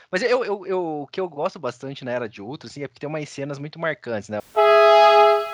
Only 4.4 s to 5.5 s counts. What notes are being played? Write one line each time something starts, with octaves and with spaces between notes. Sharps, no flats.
G#4 E5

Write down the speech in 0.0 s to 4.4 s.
Mas eu, eu, eu- o que eu gosto bastante na Era de Ultron, assim, é porque tem umas cenas muito marcantes, né?